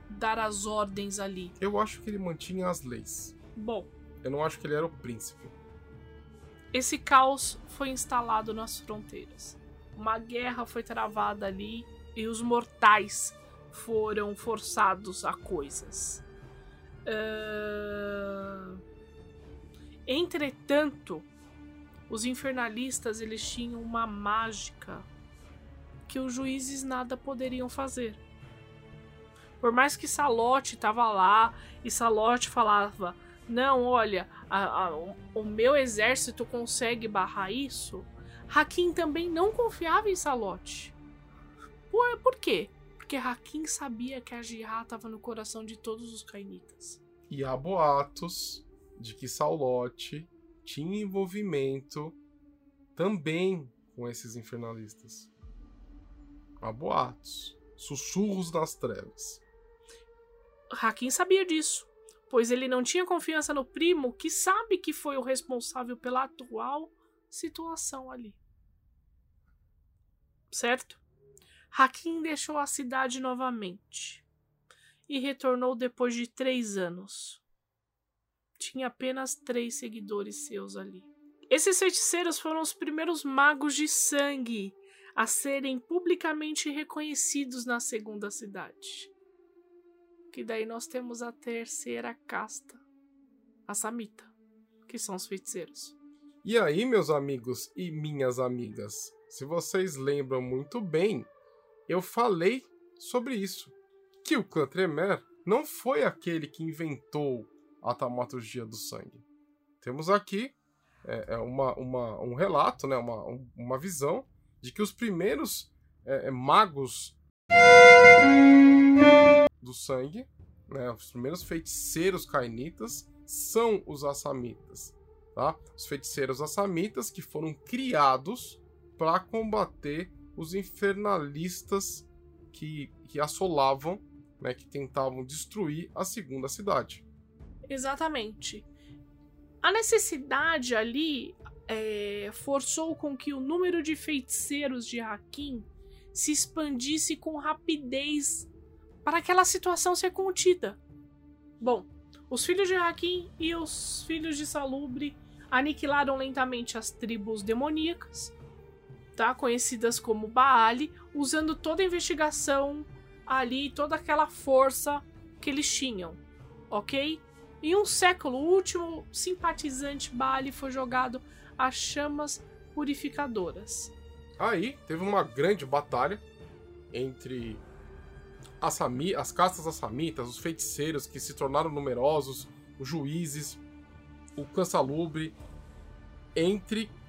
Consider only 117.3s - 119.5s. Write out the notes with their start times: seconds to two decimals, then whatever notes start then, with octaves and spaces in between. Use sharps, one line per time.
117.53 B4 F5
118.22 C#4
118.98 D4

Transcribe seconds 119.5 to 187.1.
do sangue, né, os primeiros feiticeiros cainitas, são os assamitas. Tá? Os feiticeiros assamitas que foram criados para combater os infernalistas que, que assolavam, né, que tentavam destruir a segunda cidade. Exatamente. A necessidade ali é, forçou com que o número de feiticeiros de Hakim se expandisse com rapidez para aquela situação ser contida. Bom, os filhos de Hakim e os filhos de Salubre aniquilaram lentamente as tribos demoníacas, tá? conhecidas como Baali, usando toda a investigação ali, toda aquela força que eles tinham, ok? Em um século, o último simpatizante Baali foi jogado às chamas purificadoras. Aí teve uma grande batalha entre As castas assamitas, os feiticeiros que se tornaram numerosos, os juízes, o cansalubre, entre